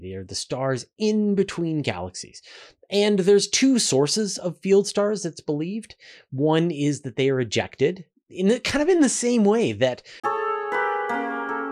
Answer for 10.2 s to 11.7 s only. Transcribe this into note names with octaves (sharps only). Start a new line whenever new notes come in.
G#4 A4 C#5
G4 A#4 B4
A#3 C#4
A4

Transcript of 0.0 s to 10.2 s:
They are the stars in between galaxies. And there's two sources of field stars that's believed. One is that they are ejected in the, kind of in the same way that